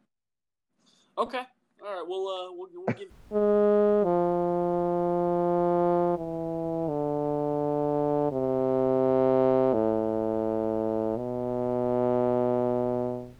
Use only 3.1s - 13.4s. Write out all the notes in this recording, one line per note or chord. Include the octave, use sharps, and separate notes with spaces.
G#3
F3
E3
D3
C3
A2
B2